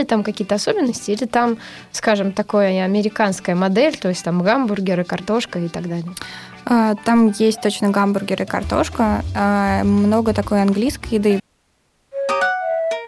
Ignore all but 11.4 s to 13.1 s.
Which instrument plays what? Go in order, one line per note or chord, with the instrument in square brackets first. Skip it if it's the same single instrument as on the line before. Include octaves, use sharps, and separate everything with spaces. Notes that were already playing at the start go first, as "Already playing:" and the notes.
[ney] C#5
[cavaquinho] G4 A#5 D#6
F#5
[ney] E5
[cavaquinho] A#4